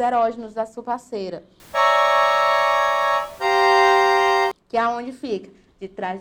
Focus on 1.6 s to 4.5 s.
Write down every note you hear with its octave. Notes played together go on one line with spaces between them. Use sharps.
C#5 D5 E5 G#5 A#5 C#6
G4 C5 F5 A#5 G6